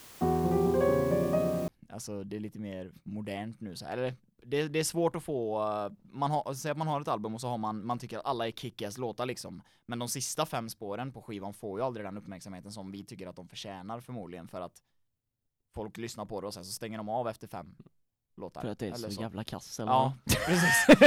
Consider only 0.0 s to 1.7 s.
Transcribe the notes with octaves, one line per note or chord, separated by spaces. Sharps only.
E2 F#4
F3
G4
E2
C5
C#5
C#3
F3 D5
D5
F3 D#5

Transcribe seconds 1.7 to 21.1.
alltså det är lite mer modernt nu så. Eller det, det är svårt att få, eh, man har, säg att man har ett album och så har man, man tycker att alla är kickass låtar liksom. Men de sista fem spåren på skivan får ju aldrig den uppmärksamheten som vi tycker att de förtjänar förmodligen för att folk lyssnar på det och sen så stänger de av efter fem låtar. För att det är eller så, jävla kass eller Ja, precis.